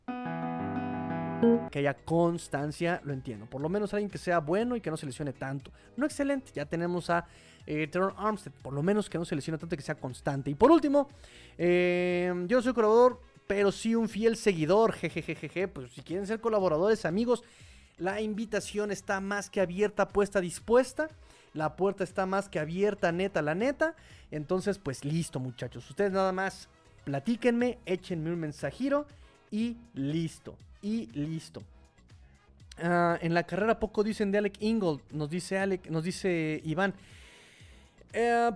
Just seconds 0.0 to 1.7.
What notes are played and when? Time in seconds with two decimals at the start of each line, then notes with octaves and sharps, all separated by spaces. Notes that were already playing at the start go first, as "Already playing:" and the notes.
0.08 B3
0.25 E3
0.42 B3
0.59 G2
0.76 B3
0.93 E3
1.10 E3
1.26 G3
1.42 E3 A#3 A#4